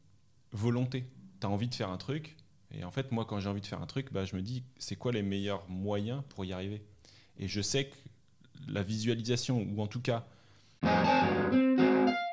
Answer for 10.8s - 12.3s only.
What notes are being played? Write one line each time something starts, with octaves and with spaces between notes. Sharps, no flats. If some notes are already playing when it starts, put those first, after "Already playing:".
F2 A2 G3 C5 D#5 G#5
C4 C5 G#5 A5
G2 F#3 G#3
C4
G#3 C4 F#4
F5